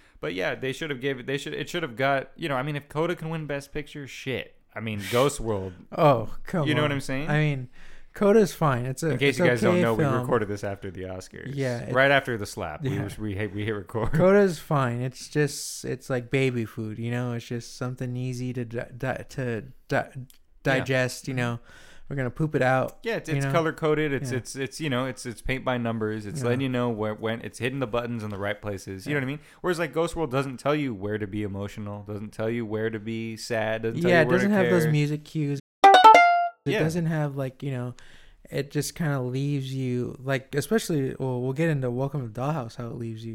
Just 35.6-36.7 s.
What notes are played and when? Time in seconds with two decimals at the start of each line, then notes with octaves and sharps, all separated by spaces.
35.84 G4
35.94 F#5
36.04 A4
36.14 F5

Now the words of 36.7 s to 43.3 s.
It Yeah. doesn't have like you know. It just kind of leaves you like, especially. Well, we'll get into Welcome to the Dollhouse how it leaves you.